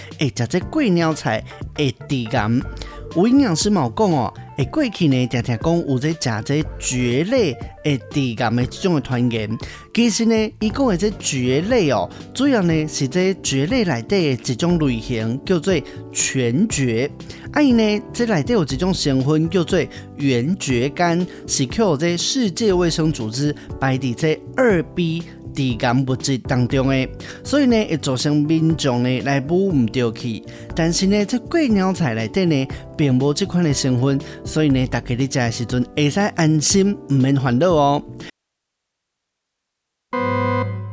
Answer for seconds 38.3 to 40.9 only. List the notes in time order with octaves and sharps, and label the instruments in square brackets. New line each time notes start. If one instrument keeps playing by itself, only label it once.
[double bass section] G#2 F#3 [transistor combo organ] B3 C5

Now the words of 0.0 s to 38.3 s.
会，食这贵鸟菜会致癌。有营养师冇讲哦，诶，过去呢，常常讲有在食这蕨类诶致癌的这种的传言。其实呢，伊讲的这蕨类哦，主要呢是这蕨类内底的一种类型，叫做全蕨。啊，伊呢，这内底有一种成分叫做 原蕨苷，是靠这世界卫生组织排伫这二 B。致癌物质当中的，所以呢会造成民众呢来补唔到去。但是呢，这贵鸟菜内底呢并无这款的成分，所以呢大家在吃的时阵会使安心，唔免烦恼哦。